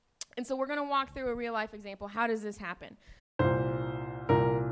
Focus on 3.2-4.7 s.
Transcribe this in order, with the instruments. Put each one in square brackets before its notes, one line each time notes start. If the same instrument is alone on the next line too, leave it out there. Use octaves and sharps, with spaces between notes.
[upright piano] C2 A#2 C5
C2 A#2 A#4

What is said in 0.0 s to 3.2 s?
And so we're going to walk through a real life example. How does this happen?